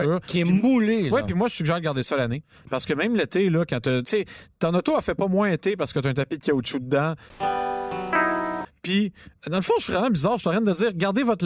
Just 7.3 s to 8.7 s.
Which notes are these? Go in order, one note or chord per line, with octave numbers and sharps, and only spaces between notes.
G3 B3
F#3
D#4 E4